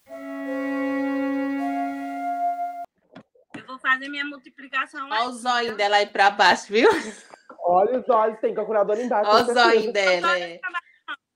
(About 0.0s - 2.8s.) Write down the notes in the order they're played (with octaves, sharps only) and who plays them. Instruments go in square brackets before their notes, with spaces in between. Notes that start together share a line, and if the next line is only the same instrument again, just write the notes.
[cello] C#4 [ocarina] E5
[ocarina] C5
F5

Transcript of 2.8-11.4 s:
Eu vou fazer minha multiplicação Olha o zóio tá? dela aí pra baixo, viu? Olha os olhos, tem calculadora embaixo. Olha o com certeza. zóio dela. é.